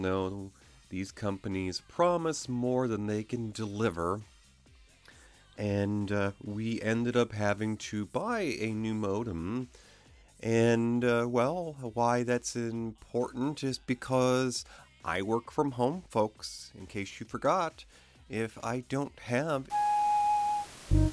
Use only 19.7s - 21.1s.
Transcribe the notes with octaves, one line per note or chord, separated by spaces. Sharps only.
G#5
G1 D#4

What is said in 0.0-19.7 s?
know, these companies promise more than they can deliver. And uh, we ended up having to buy a new modem. And, uh, well, why that's important is because I work from home, folks, in case you forgot. If I don't have